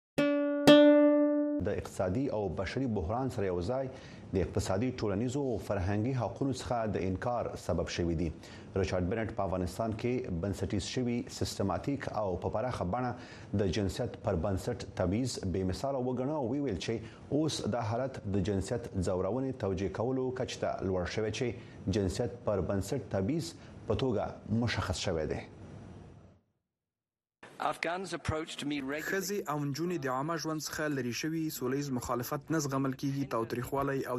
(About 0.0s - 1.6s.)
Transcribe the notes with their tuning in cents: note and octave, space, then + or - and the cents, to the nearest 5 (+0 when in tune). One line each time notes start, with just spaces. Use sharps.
D4 -30
D4 +5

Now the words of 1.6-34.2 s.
د اقتصادي او بشري بحران سره یو ځای د اقتصادي ټولنیزو او فرهنګي حقوقو څخه د انکار سبب شوې دي. ریچارډ بنټ په افغانستان کې بنسټیز شوی سیستماتیک او په پراخه بڼه د جنسیت پر بنسټ تبعیض به مثال وګڼه او ویل چې اوس د حالت د جنسیت ځورونې توجیه کولو کچته لوړ شوی چې جنسیت پر بنسټ تبعیض په توګه مشخص شوی دی خزي او نجونې د عامه ژوند څخه لري شوی سولېز مخالفت نه زغمل کیږي تاوتریخوالي او